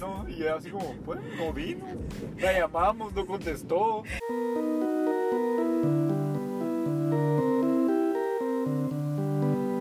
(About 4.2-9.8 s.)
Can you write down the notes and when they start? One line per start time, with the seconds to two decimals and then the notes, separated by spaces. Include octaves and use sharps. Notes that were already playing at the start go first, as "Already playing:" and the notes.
Already playing: A#4
4.29 B3
4.56 D#4
4.81 F#4
5.07 A#4
5.32 B3
5.58 E4
5.83 D3
6.09 G3
6.35 B3
6.61 E4
6.86 D3
7.12 A#4
7.38 C4
7.63 E4
7.88 G4
8.15 A#4
8.41 C4
8.66 D3
8.91 D3
9.18 G3
9.42 B3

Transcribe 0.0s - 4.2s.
No, y así como, pues, no vino. La llamamos, no contestó.